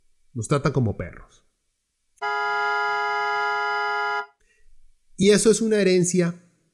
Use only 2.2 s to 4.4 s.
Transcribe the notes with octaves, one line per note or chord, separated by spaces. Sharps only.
G#4 F5 B5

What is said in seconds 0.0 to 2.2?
nos tratan como perros.